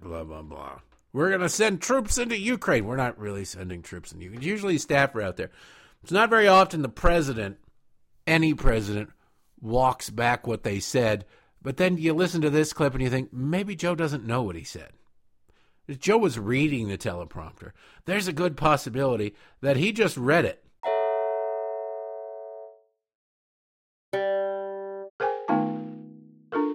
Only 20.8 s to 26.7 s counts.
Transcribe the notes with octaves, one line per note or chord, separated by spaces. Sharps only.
A4 C#5 E5 F#5 A#5
G3
G#4 A#4 C5 G5 G#5
D#3 A3 B3 D#4 F4 A5
D4 F4 A4 A#4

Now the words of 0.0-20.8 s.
Blah blah blah. We're gonna send troops into Ukraine. We're not really sending troops into Ukraine. Usually, staff are out there. It's not very often the president, any president, walks back what they said. But then you listen to this clip and you think maybe Joe doesn't know what he said. Joe was reading the teleprompter. There's a good possibility that he just read it